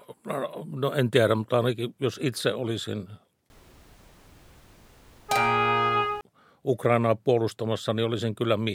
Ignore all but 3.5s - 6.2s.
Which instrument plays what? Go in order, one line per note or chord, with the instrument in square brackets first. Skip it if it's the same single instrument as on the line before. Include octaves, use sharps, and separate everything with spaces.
[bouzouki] A#2 G5 [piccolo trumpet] G#4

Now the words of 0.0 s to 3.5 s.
no en tiedä, mutta ainakin jos itse olisin